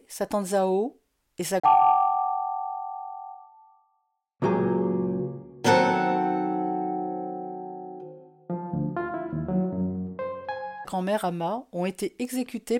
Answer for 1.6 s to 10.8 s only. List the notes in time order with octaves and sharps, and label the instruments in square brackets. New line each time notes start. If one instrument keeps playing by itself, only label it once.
[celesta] F#5 G5 A5 D6
[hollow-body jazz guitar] C#2 A#2 F#3 G4 G#4
[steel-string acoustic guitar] D#3 F#3 C4 A4 F#5
[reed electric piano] F3
D2
F4
E4
D#2
F#3
F#2
C5
G#5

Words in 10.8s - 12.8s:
grand-mère Ama ont été exécutées